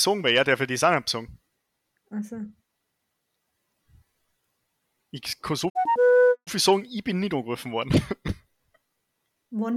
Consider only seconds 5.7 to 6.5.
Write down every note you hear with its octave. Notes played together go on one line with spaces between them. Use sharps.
F#5
A#5
B4